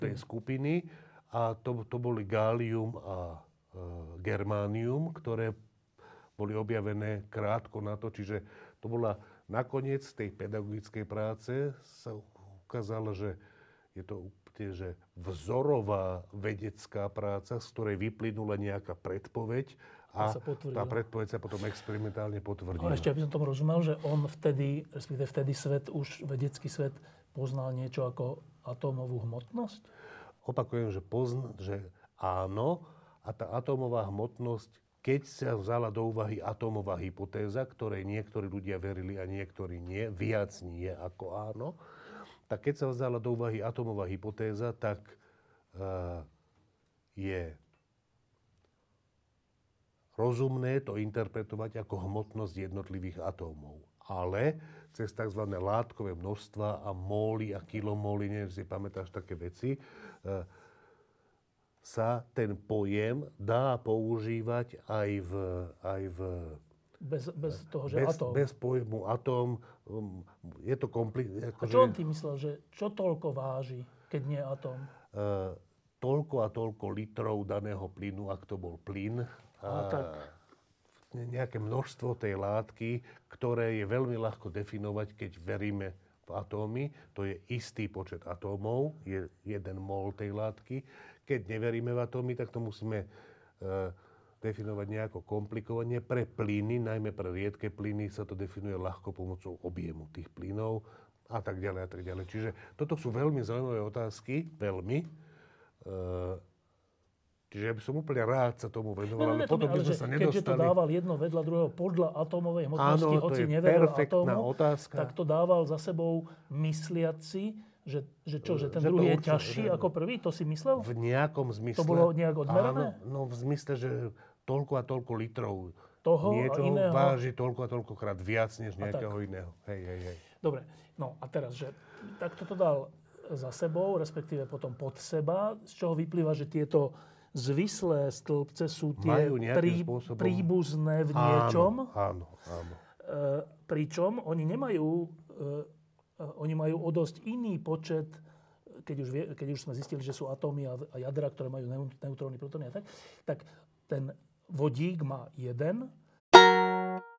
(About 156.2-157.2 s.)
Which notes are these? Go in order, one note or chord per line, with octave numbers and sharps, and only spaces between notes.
F#3 A#4 A#5